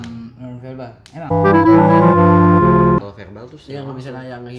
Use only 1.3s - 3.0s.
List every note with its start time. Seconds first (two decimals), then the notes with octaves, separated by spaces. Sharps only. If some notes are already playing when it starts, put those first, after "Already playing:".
Already playing: G2 E3
1.42 G3 G4
1.53 E4
1.65 A2 E3 G3 E4
1.77 D4
1.89 E4
2.00 F3 F4
2.12 G2 F3
2.60 D2 C#3 F3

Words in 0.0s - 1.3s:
Hmm, non verbal. Emang.